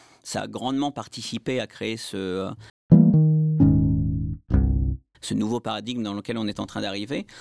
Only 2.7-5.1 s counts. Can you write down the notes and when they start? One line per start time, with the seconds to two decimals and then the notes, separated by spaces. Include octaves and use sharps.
2.91 E3 G3 A3 A#3
3.13 D#3
3.60 D#1 G#2 D#3 C#4
4.50 D1 G1 C2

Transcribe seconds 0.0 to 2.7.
ça a grandement participé à créer ce